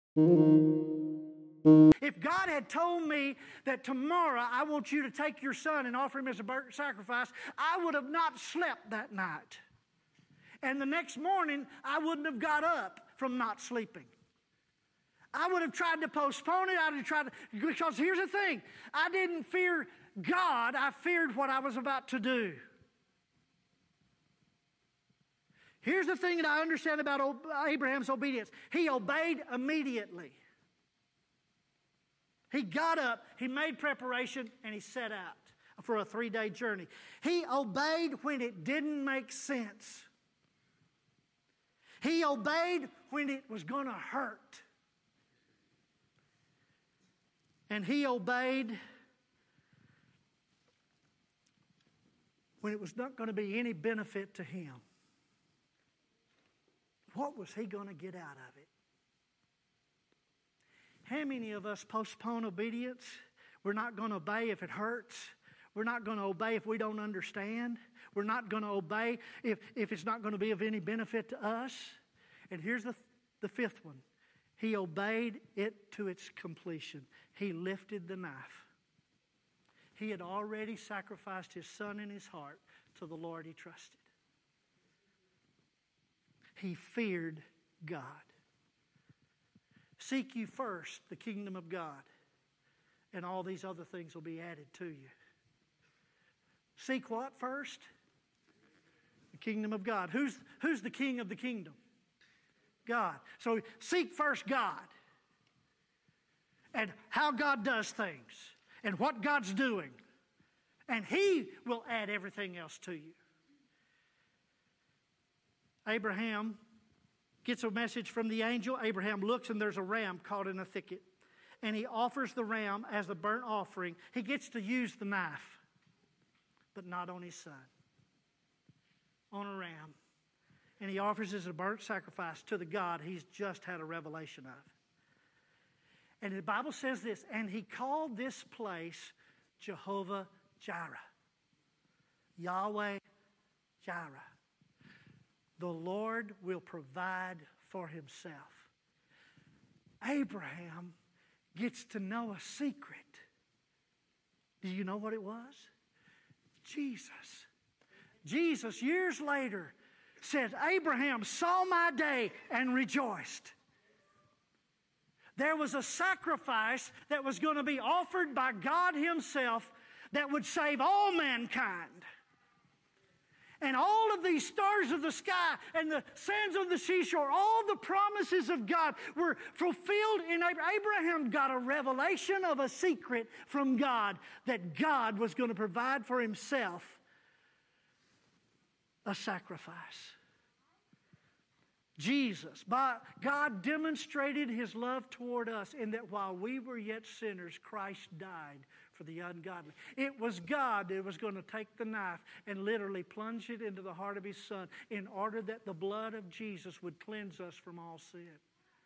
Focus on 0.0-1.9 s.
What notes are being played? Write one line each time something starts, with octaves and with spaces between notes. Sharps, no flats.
D#3
F3
D#3
D#3